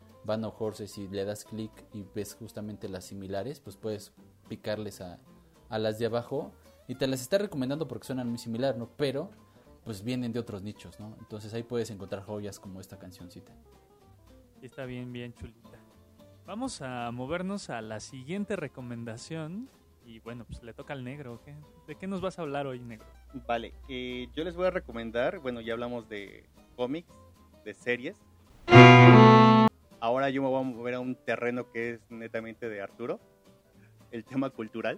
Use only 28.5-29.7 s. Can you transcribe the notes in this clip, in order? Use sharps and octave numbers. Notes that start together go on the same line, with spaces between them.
B2 F4
A3